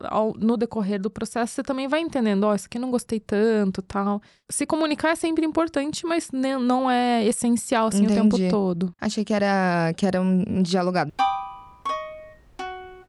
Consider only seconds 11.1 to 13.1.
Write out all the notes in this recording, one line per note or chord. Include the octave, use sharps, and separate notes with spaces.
G5 B5 D6 D#6
D#5 C#6
F#4